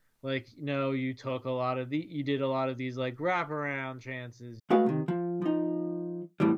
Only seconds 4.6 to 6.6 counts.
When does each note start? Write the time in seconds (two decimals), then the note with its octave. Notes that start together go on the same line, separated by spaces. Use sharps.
4.70 G#3 A3 F#4 B4 F5
4.86 C3 D#3
5.08 F3
5.42 F3 D#4
6.40 F2 A2 E3 G3